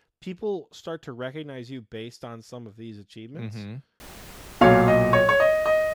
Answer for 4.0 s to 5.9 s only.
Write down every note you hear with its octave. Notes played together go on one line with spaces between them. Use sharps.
B1 A#2 F#3 C#5 F5
D#5
C#5
C#5
D#5
D#5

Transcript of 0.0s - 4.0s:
people start to recognize you based on some of these achievements Mhm.